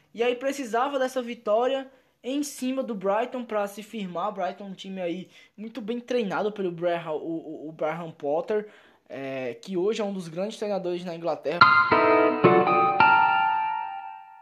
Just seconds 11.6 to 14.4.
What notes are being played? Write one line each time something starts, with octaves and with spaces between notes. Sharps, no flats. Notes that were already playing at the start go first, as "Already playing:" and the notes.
C6 D#6 F6
B3 D#4 E4 A4
F#3 F4 A4 D5 F#5
G5 D#6
G5 A5 A#5 F6